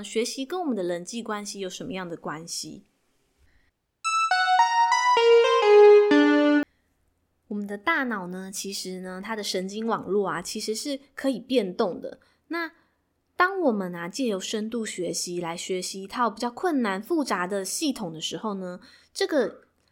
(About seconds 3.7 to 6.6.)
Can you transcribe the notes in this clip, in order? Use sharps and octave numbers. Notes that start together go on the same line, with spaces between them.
E6
F#5
A#5
B5
A#4
C5
G#4
D4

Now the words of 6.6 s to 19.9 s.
我们的大脑呢，其实呢，它的神经网络啊，其实是可以变动的。那当我们啊借由深度学习来学习一套比较困难复杂的系统的时候呢，这个